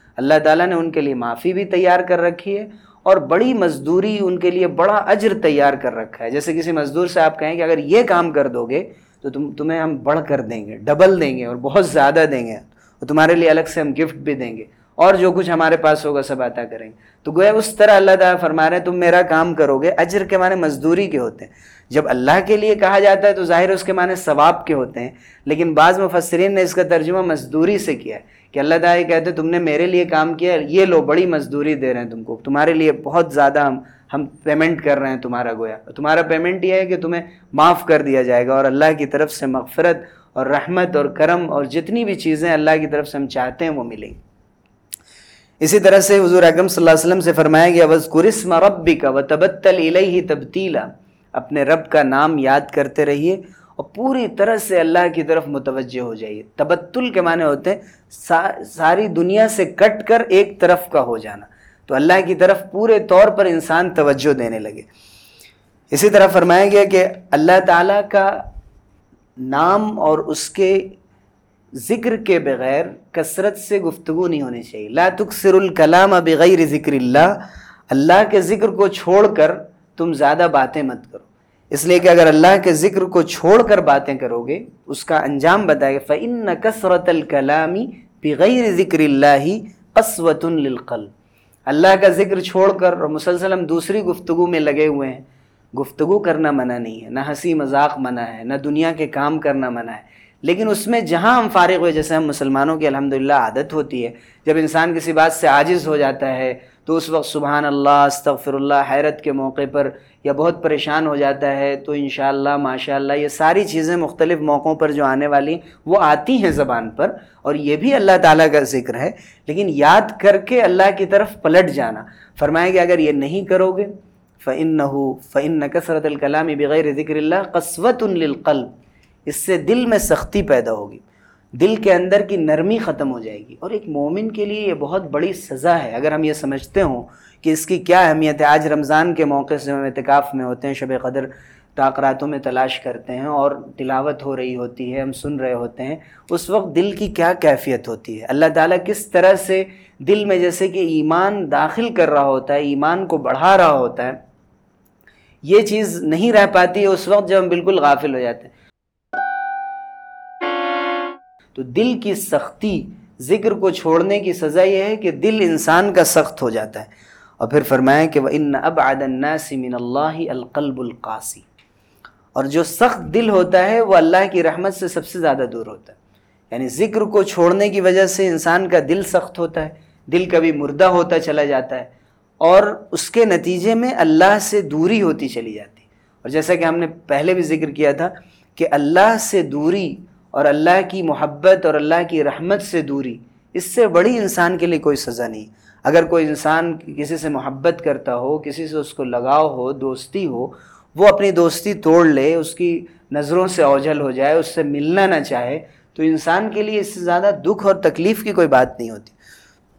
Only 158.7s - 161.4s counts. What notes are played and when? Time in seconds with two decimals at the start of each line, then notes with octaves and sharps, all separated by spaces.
159.13 F#5 G5
160.41 C#4 D4 F4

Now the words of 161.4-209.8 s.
تو دل کی سختی ذکر کو چھوڑنے کی سزا یہ ہے کہ دل انسان کا سخت ہو جاتا ہے۔ اور پھر فرمائیں کہ وہ ان اب النَّاسِ مِنَ اللَّهِ القلب القاسی اور جو سخت دل ہوتا ہے وہ اللہ کی رحمت سے سب سے زیادہ دور ہوتا ہے۔ یعنی ذکر کو چھوڑنے کی وجہ سے انسان کا دل سخت ہوتا ہے، دل کبھی مردہ ہوتا چلا جاتا ہے۔ اور اس کے نتیجے میں اللہ سے دوری ہوتی چلی جاتی۔ اور جیسا کہ ہم نے پہلے بھی ذکر کیا تھا کہ اللہ سے دوری اور اللہ کی محبت اور اللہ کی رحمت سے دوری، اس سے بڑی انسان کے لیے کوئی سزا نہیں۔ اگر کوئی انسان کسی سے محبت کرتا ہو، کسی سے اس کو لگاؤ ہو، دوستی ہو، وہ اپنی دوستی توڑ لے، اس کی نظروں سے اوجھل ہو جائے، اس سے ملنا نہ چاہے، تو انسان کے لیے اس سے زیادہ دکھ اور تکلیف کی کوئی بات نہیں ہوتی۔